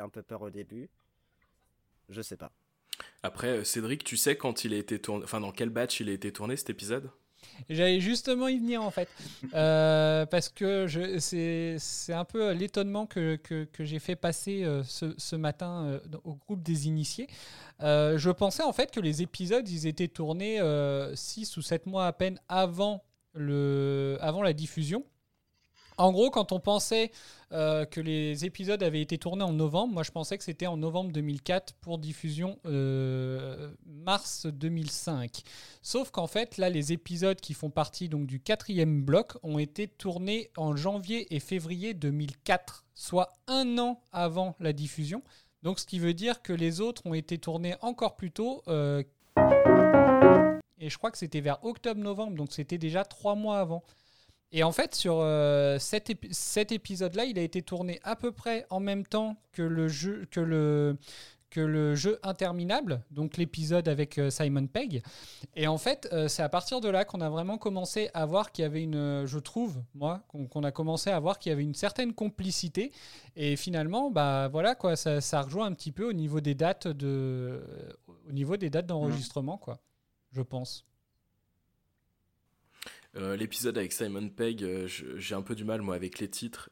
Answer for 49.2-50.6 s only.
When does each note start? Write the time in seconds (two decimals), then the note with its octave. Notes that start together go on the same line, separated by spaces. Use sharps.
49.37 C2 D#5
49.51 C#5
49.65 C3 F#3 D#4
49.79 D#4
49.93 C2 C#4
50.07 C4
50.21 C3 F#3 C#4
50.35 D#4